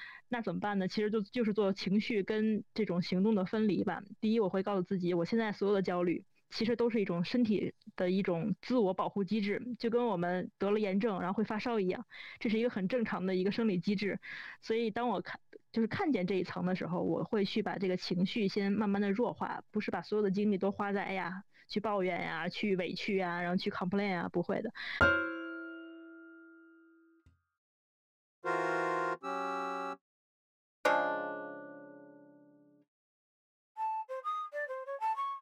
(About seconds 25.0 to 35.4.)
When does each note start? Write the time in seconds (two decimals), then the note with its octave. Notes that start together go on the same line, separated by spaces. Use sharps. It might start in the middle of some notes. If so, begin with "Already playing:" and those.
25.01 E4 C5 C#5 F6
28.45 E3 F4 F#4 A#4 C5
29.23 F#3 C#4 G4 E6
30.85 C#3 F3 G#3 D4
33.77 A5
34.09 C5
34.24 D#6
34.53 D5
34.68 C5
34.86 C#5
35.00 A5
35.16 C#6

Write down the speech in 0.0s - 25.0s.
那怎么办呢？其实就就是做情绪跟这种行动的分离吧。第一，我会告诉自己，我现在所有的焦虑其实都是一种身体的一种自我保护机制，就跟我们得了炎症然后会发烧一样，这是一个很正常的一个生理机制。所以当我看 就是看见这一层的时候，我会去把这个情绪先慢慢的弱化，不是把所有的精力都花在哎呀去抱怨呀、去委屈呀、然后去 complain 啊，不会的。